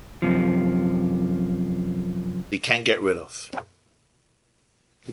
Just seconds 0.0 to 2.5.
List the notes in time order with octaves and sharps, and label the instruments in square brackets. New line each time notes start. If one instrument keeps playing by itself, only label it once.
[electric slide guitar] F#2 C3 F3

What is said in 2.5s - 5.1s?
he can't get rid of. He